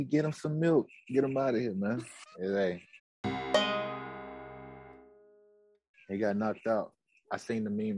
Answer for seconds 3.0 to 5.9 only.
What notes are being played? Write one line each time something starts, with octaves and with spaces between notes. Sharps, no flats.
C2
G#3 D#5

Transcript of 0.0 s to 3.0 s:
Get him some milk. Get him out of here, man. Hey,